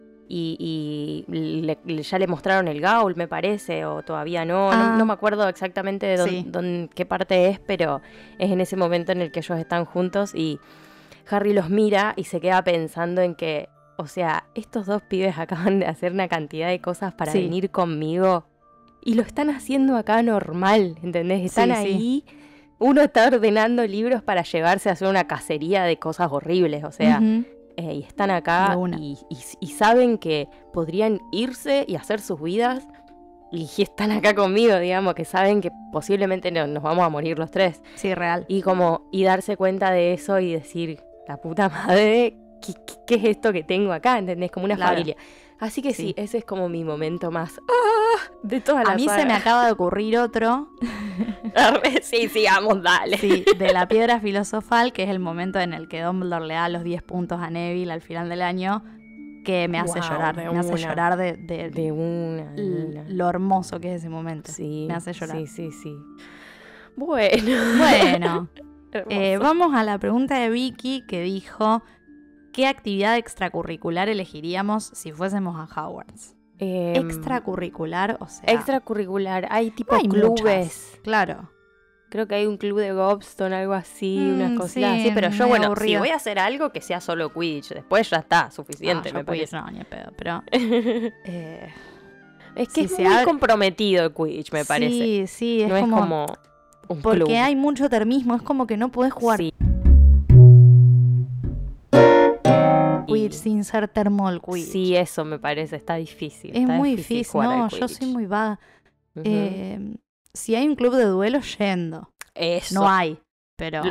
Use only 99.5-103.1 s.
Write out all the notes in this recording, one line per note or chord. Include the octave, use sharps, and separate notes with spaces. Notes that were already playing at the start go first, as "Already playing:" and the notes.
A#1 F#3
C#2
B2
F#1
C#4 D4 F4 G#4 A#4
D#3 F#3 C4